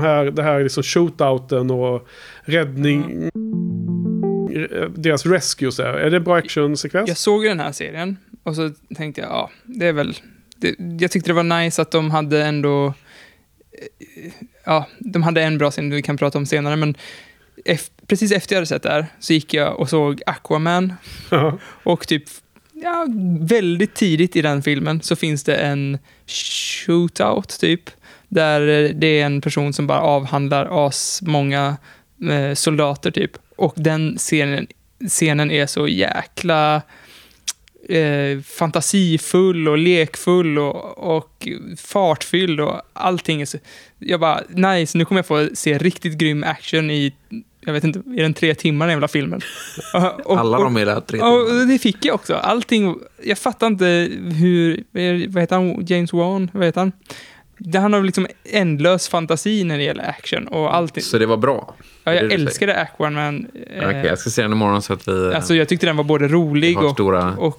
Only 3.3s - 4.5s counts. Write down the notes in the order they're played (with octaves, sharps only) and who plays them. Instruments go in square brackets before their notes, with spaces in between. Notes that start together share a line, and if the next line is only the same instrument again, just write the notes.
[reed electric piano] A3
F3
A2
F3
A3
G4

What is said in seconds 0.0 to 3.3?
här, det här liksom shootouten och räddning,